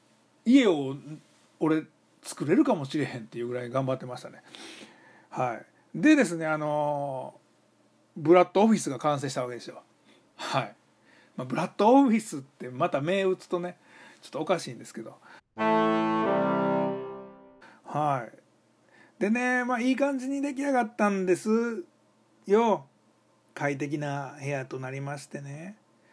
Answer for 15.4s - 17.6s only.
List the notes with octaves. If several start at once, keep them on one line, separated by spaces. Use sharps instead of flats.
A2 E3 A3
C3 E3 G3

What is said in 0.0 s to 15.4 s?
家を俺作れるかもしれへんっていうぐらい頑張ってましたね。はい。でですねあのブラッドオフィスが完成したわけですよ。はい、まあ、ブラッドオフィスってまた銘打つとねちょっとおかしいんですけど。